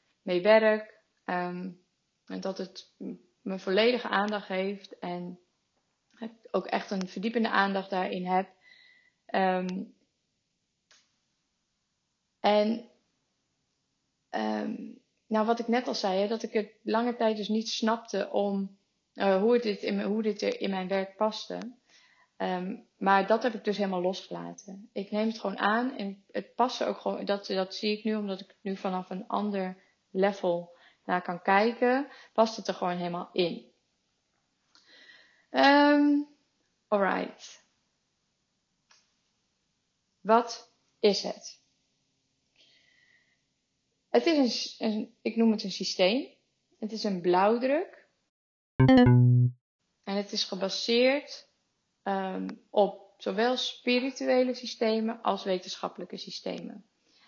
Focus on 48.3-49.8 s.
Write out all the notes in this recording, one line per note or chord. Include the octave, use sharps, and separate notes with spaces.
C3
C4
B3
B2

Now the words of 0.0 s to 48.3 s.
mee werk. en dat het mijn volledige aandacht heeft. En ook echt een verdiepende aandacht daarin heb. en Um, nou, wat ik net al zei, hè, dat ik het lange tijd dus niet snapte om uh, hoe, dit in, hoe dit in mijn werk paste. Um, maar dat heb ik dus helemaal losgelaten. Ik neem het gewoon aan en het past ook gewoon. Dat, dat zie ik nu omdat ik nu vanaf een ander level naar kan kijken. Past het er gewoon helemaal in. Um, alright. Wat is het? Het is een, ik noem het een systeem. Het is een blauwdruk.